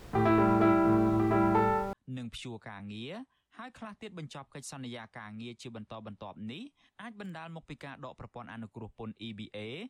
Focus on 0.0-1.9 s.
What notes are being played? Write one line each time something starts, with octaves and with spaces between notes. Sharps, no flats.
A2 G4
E4
G3
G3 E4
A2
A2
G4
G3 E4
G3 A4